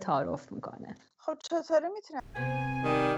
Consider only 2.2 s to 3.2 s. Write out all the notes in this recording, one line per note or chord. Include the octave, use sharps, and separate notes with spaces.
C3 B3 G#5
D#3 G3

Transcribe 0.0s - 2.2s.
تعارف می‌کنه. خب چطوری می‌تونه